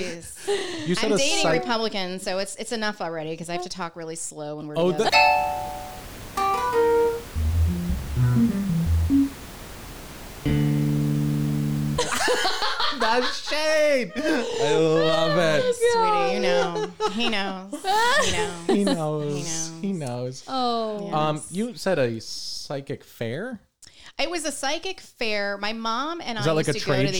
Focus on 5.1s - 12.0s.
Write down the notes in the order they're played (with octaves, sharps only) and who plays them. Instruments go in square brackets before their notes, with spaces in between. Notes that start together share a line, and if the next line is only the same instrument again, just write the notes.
[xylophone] D5 F5 F#5 G#5 A5 E6
[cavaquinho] G4
B4 B5
[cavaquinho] D#4 [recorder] A#4
[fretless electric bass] D#2
E2
F3
C#2
C#2
B2
A#3
G3
E3
E2
C#4
[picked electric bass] D2 D3